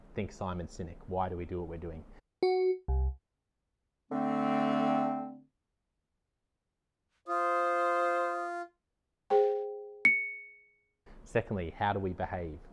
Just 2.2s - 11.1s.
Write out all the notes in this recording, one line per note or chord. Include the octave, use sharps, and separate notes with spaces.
F#4
C2
D3 A3 C4
F4 C5 D#6
G#4 C5 G5
C#7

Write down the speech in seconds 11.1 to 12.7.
Secondly, how do we behave?